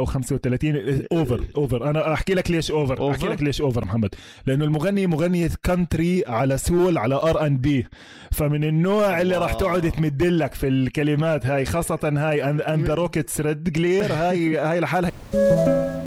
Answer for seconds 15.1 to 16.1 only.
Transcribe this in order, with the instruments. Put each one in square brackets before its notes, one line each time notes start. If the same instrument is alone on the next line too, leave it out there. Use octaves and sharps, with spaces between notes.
[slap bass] G#3 [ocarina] C#5
[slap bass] E3
[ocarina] E5
[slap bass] C4 [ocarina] C#5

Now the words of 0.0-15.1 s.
و35 over over أنا أحكي لك ليش over أحكي؟ لك ليش over محمد. لأنه المغني مغنية country على soul على R&B فمن النوع اللي راح. تقعد تمدلك في الكلمات هاي خاصة هاي and the rocket's red glare هاي هاي لحالها